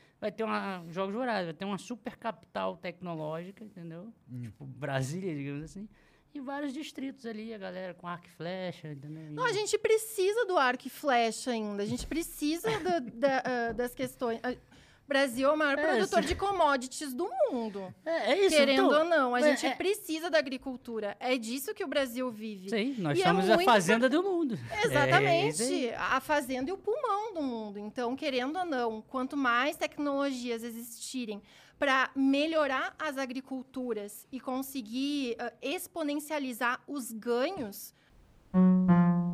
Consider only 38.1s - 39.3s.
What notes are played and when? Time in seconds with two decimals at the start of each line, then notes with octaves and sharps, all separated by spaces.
38.54 F#3
38.88 F3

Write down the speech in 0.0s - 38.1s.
Vai ter uma, jogos vorazes, vai ter uma super capital tecnológica, entendeu? Tipo Brasília, digamos assim. E vários distritos ali, a galera com arco e flecha, entendeu? Não, a gente precisa do arco e flecha ainda. A gente precisa do- da- ah, das questões. Ah, Brasil é o maior É, produtor sim. de commodities do mundo. É, é isso, Querendo então, ou não, a é- gente é- precisa da agricultura. É disso que o Brasil vive. Sim, nós E é somos a muito fazenda do mundo. É Exatamente. aí. a fazenda e o pulmão do mundo. Então, querendo ou não, quanto mais tecnologias existirem para melhorar as agriculturas e conseguir ah, exponencializar os ganhos